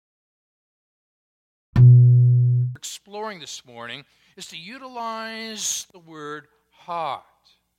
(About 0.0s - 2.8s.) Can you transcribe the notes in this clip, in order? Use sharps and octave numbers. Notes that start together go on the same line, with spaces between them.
B2 B3